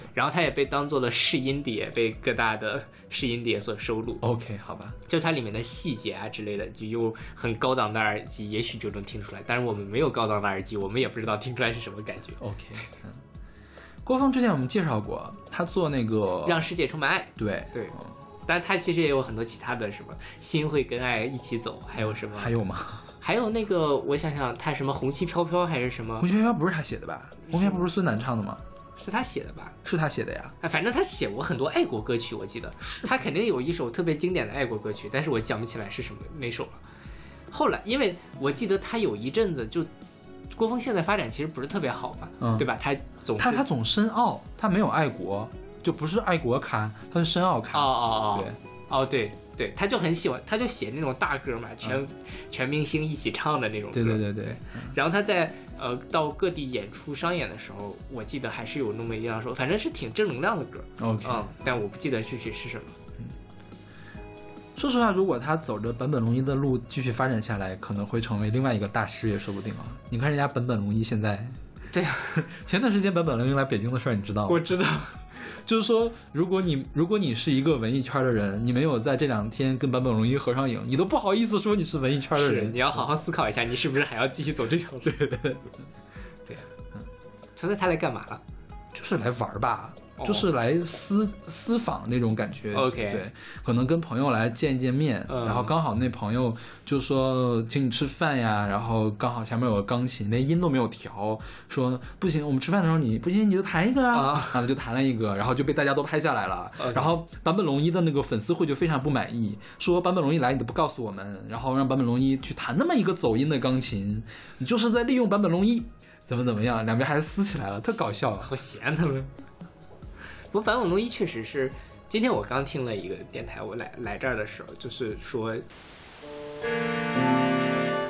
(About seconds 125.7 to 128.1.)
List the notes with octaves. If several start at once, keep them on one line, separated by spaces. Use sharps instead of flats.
D3
E3 A#3 D4 A#4 G#6
C3 F3 D5 A5
F2